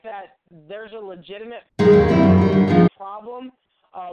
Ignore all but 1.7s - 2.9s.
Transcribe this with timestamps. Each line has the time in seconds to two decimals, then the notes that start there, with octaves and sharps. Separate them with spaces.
1.79 D#3 G#3
1.93 D#2
2.08 D#3 G3 C4 E4
2.23 F#2
2.38 D#3 G3
2.52 D3
2.68 F3 G#3 B3 D#4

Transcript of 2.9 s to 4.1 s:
problem uh,